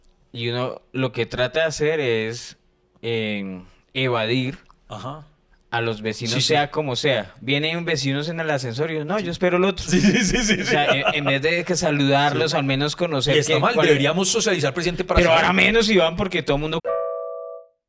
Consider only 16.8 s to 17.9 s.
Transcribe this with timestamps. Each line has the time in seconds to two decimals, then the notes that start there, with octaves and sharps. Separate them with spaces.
16.85 B4 C#5 E5 D6